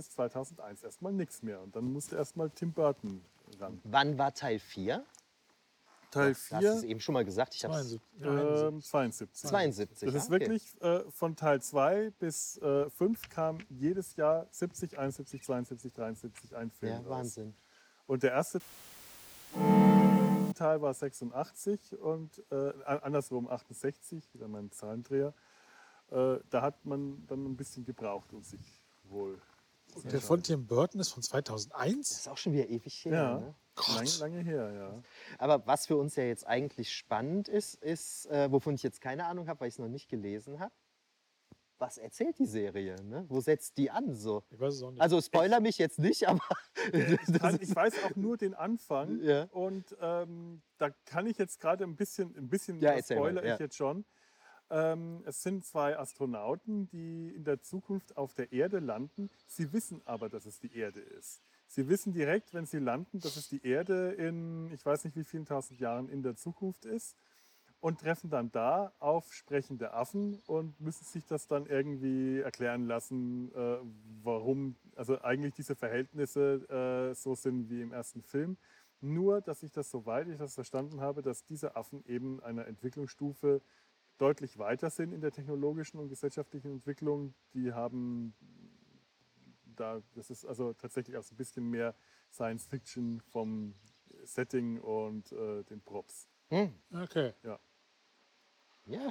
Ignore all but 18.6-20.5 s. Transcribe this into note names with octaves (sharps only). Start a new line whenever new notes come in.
D#3 F#3 G3 A#3 C4 A4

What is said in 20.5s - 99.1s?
Teil war 86 und äh, andersrum 68, wieder mein Zahlendreher. Äh, da hat man dann ein bisschen gebraucht, um sich wohl. Und der von Tim Burton ist von Das 2001. ist auch schon wieder ewig her. Ja, Ne? lange, lange her, ja. Aber was für uns ja jetzt eigentlich spannend ist, ist, äh, wovon ich jetzt keine Ahnung habe, weil ich es noch nicht gelesen habe. Was erzählt die Serie? Ne? Wo setzt die an? So? Ich weiß es auch nicht. Also spoiler mich jetzt nicht, aber Ich, kann, ich weiß auch nur den Anfang Ja. und ähm, da kann ich jetzt gerade ein bisschen, ein bisschen Ja, erzähl mal, spoiler ja. ich jetzt schon. Ähm, es sind zwei Astronauten, die in der Zukunft auf der Erde landen. Sie wissen aber, dass es die Erde ist. Sie wissen direkt, wenn sie landen, dass es die Erde in, ich weiß nicht wie vielen tausend Jahren in der Zukunft ist und treffen dann da auf sprechende Affen und müssen sich das dann irgendwie erklären lassen, äh, warum, also eigentlich diese Verhältnisse äh, so sind wie im ersten Film. Nur, dass ich das, soweit ich das verstanden habe, dass diese Affen eben einer Entwicklungsstufe deutlich weiter sind in der technologischen und gesellschaftlichen Entwicklung. Die haben da, das ist also tatsächlich auch so ein bisschen mehr Science Fiction vom Setting und äh, den Props. hm, Okay. ja,